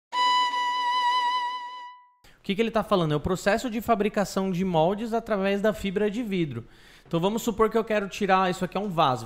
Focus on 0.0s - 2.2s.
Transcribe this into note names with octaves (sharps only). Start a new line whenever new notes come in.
B5
B5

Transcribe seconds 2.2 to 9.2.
O que, que ele tá falando? É o processo de fabricação de moldes através da fibra de vidro. Então vamos supor que eu quero tirar. Isso aqui é um vaso.